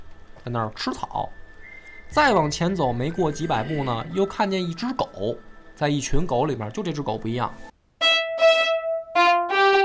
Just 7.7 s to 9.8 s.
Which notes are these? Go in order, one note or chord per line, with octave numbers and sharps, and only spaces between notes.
E5
E5
F4
G4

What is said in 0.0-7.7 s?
在那儿吃草。再往前走，没过几百步呢，又看见一只狗，在一群狗里面，就这只狗不一样，